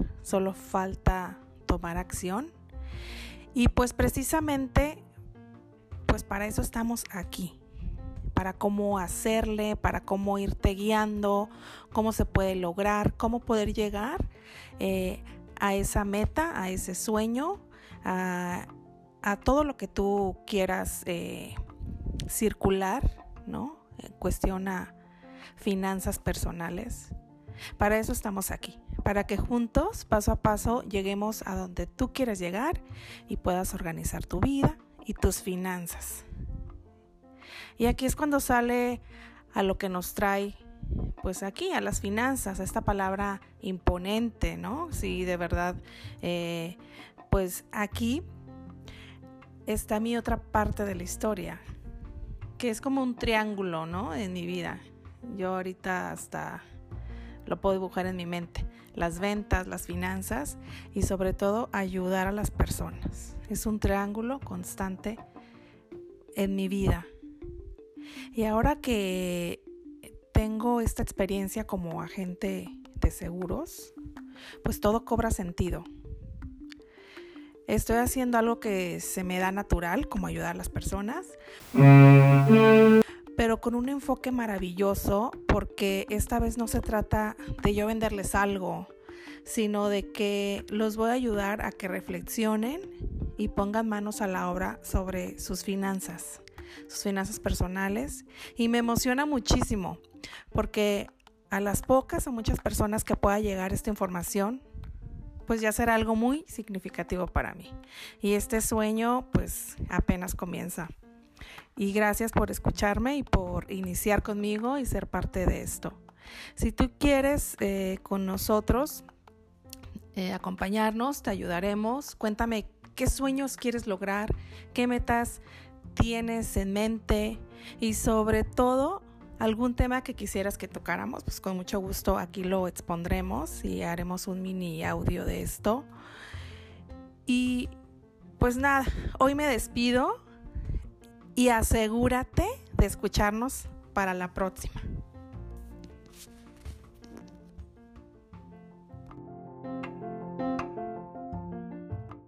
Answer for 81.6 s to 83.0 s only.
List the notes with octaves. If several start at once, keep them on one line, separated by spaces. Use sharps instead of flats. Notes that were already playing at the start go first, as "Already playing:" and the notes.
C#3
A3